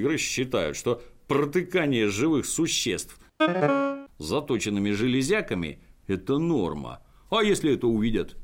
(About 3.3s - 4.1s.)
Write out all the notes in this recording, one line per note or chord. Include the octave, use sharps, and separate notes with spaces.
D#4
F3
F#3
D3
C#4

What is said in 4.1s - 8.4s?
заточенными железяками– это норма? А если это увидят